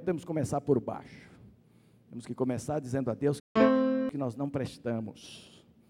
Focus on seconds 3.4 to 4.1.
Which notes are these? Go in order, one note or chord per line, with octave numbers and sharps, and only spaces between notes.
A3
C4